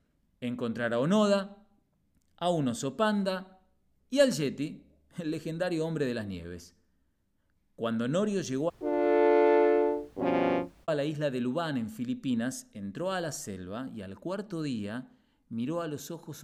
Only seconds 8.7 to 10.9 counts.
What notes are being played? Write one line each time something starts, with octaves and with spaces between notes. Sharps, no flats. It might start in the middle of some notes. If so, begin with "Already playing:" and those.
D4 F4 A4
G2 B2 F3 C#4